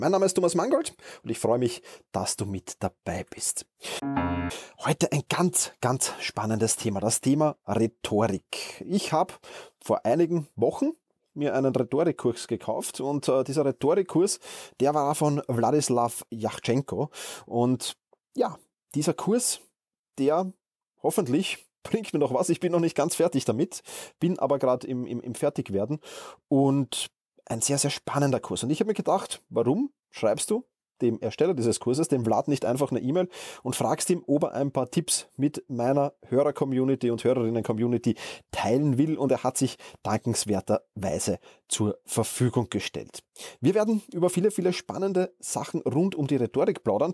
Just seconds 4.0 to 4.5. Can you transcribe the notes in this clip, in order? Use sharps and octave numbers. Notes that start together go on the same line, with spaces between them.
C#3
F2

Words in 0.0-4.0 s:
Mein Name ist Thomas Mangold und ich freue mich, dass du mit dabei bist.